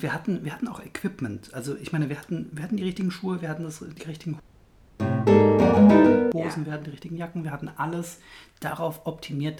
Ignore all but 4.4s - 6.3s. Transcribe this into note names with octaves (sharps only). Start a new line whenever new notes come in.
A2 C3
G#2 G3 A#3 G#4 A4
F2 A#3 D5 F#5
G#3 A#3 B4 G#5
D3 G3 D#4 E4 B4
B3 A#4